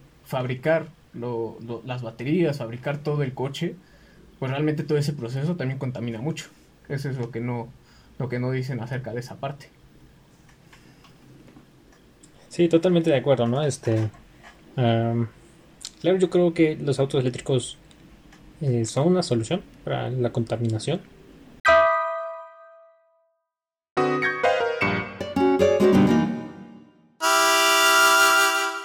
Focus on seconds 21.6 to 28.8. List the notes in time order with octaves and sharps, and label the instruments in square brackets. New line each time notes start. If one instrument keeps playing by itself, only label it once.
[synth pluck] E5 B5 D6 D#6 G6 B6
[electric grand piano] D3 C4 F#4 B4 D#6
C#6 G6 G#6 A#6 C#7
B4 C5 D#5 F5 G5
A#4
A#1 G2 C#7 E7
[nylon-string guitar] D5
C#4 F#4
G#4 C#5 D5
G#3 C#4 F#4 A4 C5 D5
B2 D3 G3 B3 D4 D#4
E3 A#3 D#4
[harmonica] E4 G4 F6